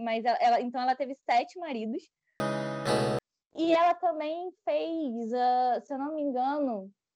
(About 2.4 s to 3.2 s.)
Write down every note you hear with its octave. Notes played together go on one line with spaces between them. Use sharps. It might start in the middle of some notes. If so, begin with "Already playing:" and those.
Already playing: C#3 E3 G#3 D#4
C#2 B2 A3 C#4 E4